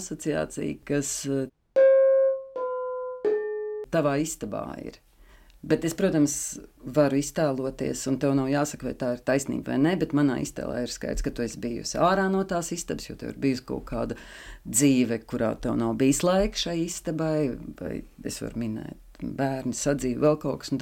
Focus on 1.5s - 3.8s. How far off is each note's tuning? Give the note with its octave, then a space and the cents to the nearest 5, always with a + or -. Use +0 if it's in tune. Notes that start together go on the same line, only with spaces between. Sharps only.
C5 +40
B4 +40
G#4 +35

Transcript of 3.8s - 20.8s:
tavā istabā ir. Bet es, protams, varu iztēloties, un tev nav jāsaka, vai tā ir taisnība vai nē, bet manā iztēlē ir skaidrs, ka tu esi bijusi ārā no tās istabas, jo tev ir bijusi kaut kāda dzīve, kurā tev nav bijis laika šai istabai, vai es varu minēt bērni sadzīvo vēl kaut kas, un